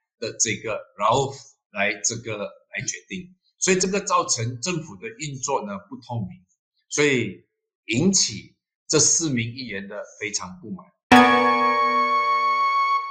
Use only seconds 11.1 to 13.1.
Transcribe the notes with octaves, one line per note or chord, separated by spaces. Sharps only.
B3 A#4 D5 F#5 G#5 C#6 G#6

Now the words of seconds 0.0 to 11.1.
的这个，然后来这个来决定，所以这个造成政府的运作呢不透明，所以引起这四名议员的非常不满。